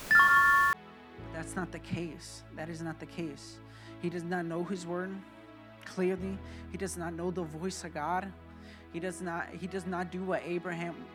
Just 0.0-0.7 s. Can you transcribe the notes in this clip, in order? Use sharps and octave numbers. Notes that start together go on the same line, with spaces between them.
C#6 F6 A6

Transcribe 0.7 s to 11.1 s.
That's not the case. That is not the case. He does not know his word clearly, he does not know the voice of God. He does not he does not do what Abraham